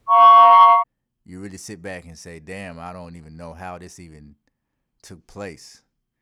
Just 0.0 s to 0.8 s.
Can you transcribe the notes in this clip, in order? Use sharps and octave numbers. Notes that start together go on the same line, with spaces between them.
F5 A#5 C#6